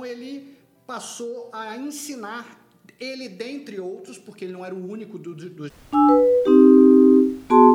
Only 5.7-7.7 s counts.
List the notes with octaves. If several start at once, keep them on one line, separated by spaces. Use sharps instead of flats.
D4 G#5 E6
B4
C4 D#4 G4
B3 F#4 G#4 A5 C6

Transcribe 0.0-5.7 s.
ele passou a ensinar, ele dentre outros, porque ele não era o único do, dos